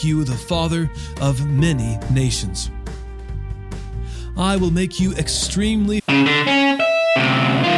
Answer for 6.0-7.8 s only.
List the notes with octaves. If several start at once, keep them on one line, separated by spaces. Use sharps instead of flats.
C#3
D3
C#4
E5
D2 C3
D#3 F4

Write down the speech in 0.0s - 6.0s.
you the father of many nations. I will make you extremely